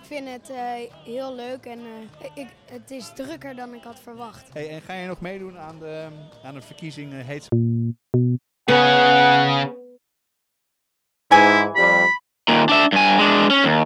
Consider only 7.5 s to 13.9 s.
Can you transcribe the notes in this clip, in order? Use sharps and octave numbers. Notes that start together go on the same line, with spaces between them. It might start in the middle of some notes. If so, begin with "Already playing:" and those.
A#2
B2
C#3 B3 G#4 F#5
G#2 E3 E4 G#5
F2 G3 B5
D#2 A#2
D4 E5
G2 G#5
G#3 D4
C#4
D#2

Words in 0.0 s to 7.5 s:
vind het eh, heel leuk en eh, ik, het is drukker dan ik had verwacht. Hey, en ga je nog meedoen aan de, aan de verkiezing eh, Heetse